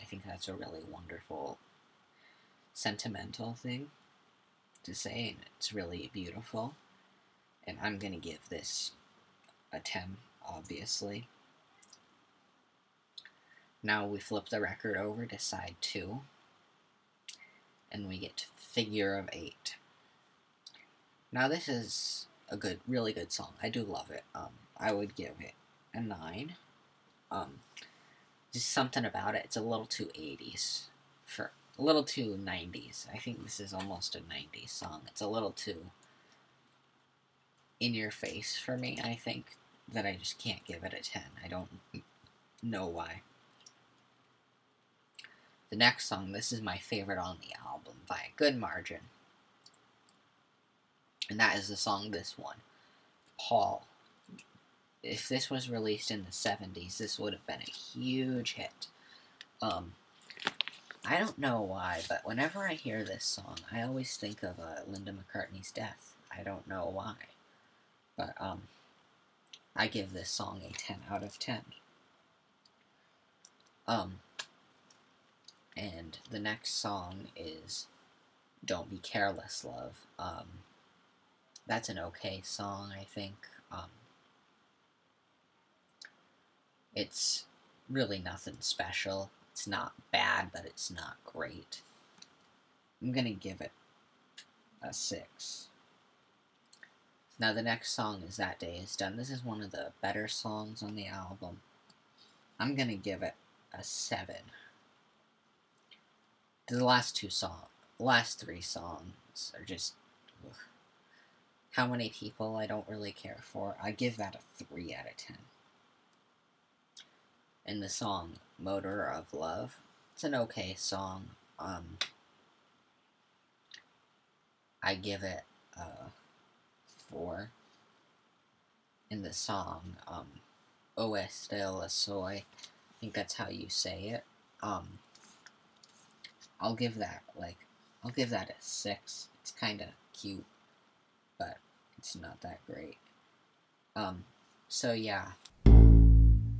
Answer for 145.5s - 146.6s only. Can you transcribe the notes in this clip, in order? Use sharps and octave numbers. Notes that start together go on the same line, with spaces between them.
A1